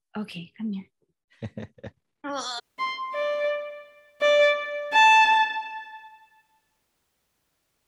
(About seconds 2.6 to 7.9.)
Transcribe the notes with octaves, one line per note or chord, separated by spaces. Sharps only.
C6
D5
D5
A5